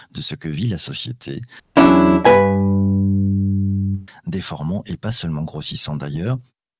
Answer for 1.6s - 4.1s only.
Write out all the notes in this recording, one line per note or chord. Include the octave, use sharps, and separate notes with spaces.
E2 F#3 C#4 D4 E4
G2 B4 G#5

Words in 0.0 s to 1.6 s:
de ce que vit la société,